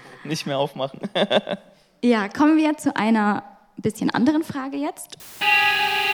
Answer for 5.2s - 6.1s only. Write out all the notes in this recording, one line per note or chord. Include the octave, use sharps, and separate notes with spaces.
G4 G#4 G#5